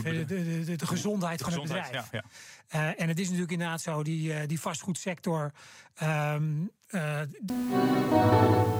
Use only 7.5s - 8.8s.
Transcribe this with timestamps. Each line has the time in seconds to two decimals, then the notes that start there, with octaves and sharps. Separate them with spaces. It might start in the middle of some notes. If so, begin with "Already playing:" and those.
Already playing: B3
7.70 C3 D#3 G3 C4 F#4
8.11 A1 G2 E3 B3 D#4 F#4
8.22 D#4
8.32 A4
8.42 A4
8.53 A4